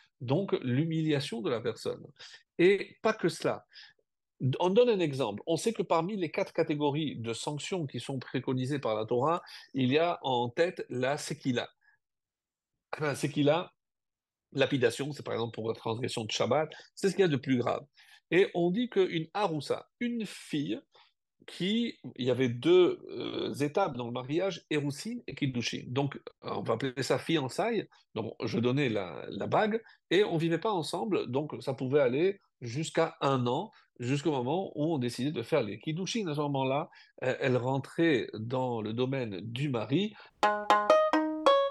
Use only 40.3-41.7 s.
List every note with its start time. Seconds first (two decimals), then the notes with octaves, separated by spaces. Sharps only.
40.43 G#3
40.70 G#3
40.90 D#5
41.13 D#4
41.46 C#5